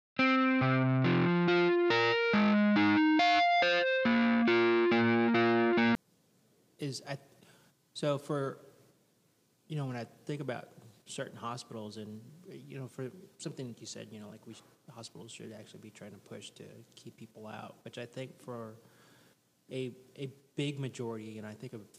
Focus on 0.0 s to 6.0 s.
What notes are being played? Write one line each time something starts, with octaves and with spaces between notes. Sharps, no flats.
C4
C3
F3
F4
A#4
G#3
D#4
F5
C5
A#3
F4
A#3
F4
A#3